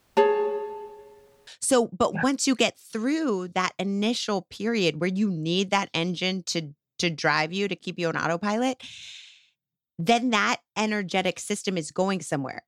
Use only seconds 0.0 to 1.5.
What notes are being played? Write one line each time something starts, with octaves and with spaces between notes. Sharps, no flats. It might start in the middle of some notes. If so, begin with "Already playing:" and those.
G#4 C#5 A5